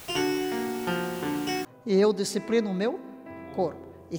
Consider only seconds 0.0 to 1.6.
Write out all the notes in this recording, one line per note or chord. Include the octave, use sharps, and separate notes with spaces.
F4
D3 F#4
A#3
F3
D3
F#4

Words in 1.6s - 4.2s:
E eu disciplino o meu corpo. E